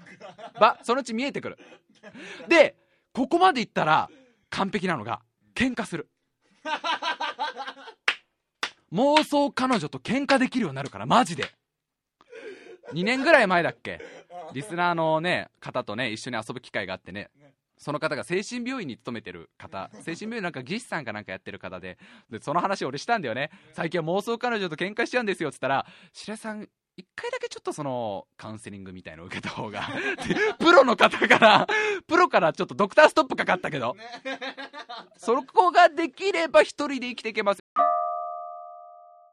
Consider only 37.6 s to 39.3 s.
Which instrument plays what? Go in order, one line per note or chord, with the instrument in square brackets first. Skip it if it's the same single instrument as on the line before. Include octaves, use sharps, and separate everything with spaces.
[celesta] D#5 F5 D6 D#6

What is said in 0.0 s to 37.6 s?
ばそのうち見えてくる。でここまでいったら完璧なのが喧嘩する。妄想彼女と喧嘩できるようになるからマジで。2年ぐらい前だっけ？リスナーのね方とね一緒に遊ぶ機会があってね。その方が精神病院に勤めてる方。精神病院なんか技師さんかなんかやってる方で。でその話を俺したんだよね。最近は妄想彼女と喧嘩しちゃうんですよっつったら白井さん一回だけちょっとそのカウンセリングみたいのを受けた方が。で プロの方からプロからちょっとドクターストップかかったけど。そこができれば一人で生きていけます。